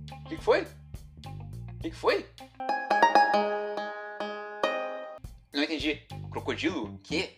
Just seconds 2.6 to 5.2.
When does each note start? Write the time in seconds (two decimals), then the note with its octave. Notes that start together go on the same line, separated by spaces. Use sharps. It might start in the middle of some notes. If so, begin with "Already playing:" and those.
Already playing: C4
2.69 G#5
2.90 G#3 G#5
3.02 A#5
3.15 G#5
3.34 G#3
3.77 G#3
4.20 G#3
4.63 C4 D#5